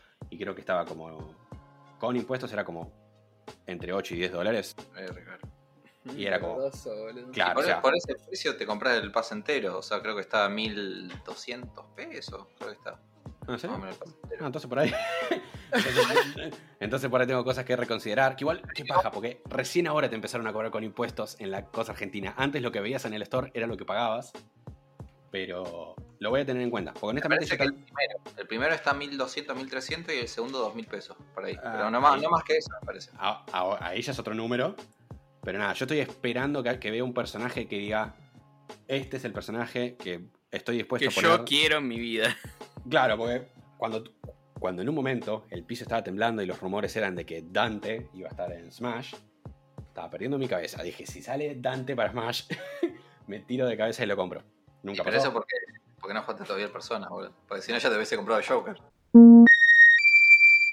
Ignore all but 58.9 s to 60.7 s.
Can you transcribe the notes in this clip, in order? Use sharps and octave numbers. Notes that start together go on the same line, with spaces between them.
A#3
A#6
D7